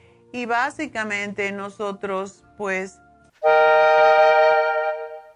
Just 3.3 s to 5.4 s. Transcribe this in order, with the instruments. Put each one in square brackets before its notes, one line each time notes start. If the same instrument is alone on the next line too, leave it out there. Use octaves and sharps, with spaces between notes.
[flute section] A#4 D#5 G5